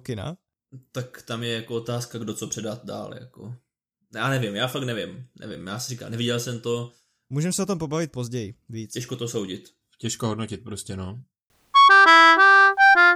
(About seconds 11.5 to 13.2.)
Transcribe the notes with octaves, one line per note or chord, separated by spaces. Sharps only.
C#6
G4
E4
G4
G5
F4